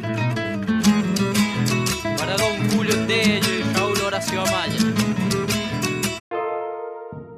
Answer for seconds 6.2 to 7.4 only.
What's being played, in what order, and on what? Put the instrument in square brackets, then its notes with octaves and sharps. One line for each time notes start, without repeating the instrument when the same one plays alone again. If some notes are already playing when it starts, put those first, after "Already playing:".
[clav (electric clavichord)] F4 A4 D#5 [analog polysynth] A#4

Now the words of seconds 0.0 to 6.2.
Para don Julio Tello y Raúl Horacio Amaya.